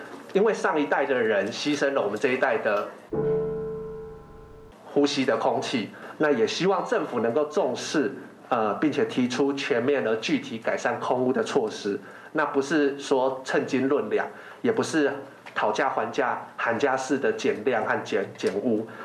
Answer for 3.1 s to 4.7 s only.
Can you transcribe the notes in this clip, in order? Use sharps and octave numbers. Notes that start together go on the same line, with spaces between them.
D2 D3 F3 A3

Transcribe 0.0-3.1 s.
因为上一代的人牺牲了我们这一代的